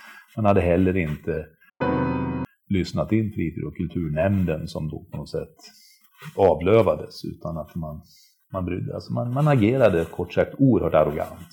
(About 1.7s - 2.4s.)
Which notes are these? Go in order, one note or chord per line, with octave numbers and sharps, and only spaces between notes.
F2 C3 D#3 F#3 B3 B4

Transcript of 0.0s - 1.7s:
Man hade heller inte